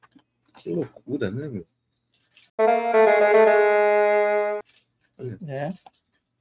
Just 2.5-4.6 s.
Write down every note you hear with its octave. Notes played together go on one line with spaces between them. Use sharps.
A3
A#3
A3
G#3
G#3
A3
G#3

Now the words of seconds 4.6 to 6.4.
É.